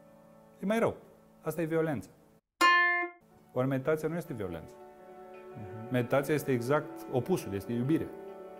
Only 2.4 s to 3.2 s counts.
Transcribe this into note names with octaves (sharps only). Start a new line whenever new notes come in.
F4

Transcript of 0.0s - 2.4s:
e mai rău. Asta e violență.